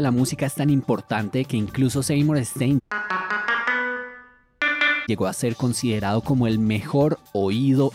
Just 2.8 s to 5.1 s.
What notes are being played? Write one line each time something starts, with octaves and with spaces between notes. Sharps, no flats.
G#3
F#3
G#3
A#3
B3
D4
D4